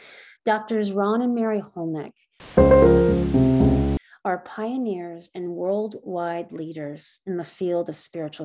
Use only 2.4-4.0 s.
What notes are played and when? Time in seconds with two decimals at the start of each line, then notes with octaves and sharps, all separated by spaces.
2.57 C#2 C5
2.71 C5
2.82 F3 A#4
3.08 C#2
3.34 C3
3.60 C#2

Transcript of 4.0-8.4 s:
are pioneers and worldwide leaders in the field of spiritual